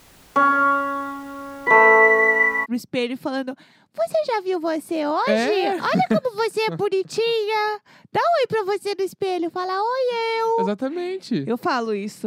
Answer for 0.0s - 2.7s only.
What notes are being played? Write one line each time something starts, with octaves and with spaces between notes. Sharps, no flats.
C#4
A3 B4 B6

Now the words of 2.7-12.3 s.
do espelho e falando: Você já viu você hoje? É. Olha como você é bonitinha. Dá um oi pra você no espelho. Fala: Oi, eu. Exatamente. Eu falo isso.